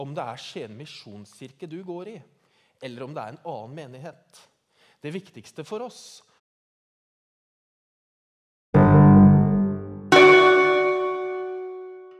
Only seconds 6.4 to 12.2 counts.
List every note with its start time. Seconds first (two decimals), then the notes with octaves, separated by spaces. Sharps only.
8.74 G1
10.12 F#4 D5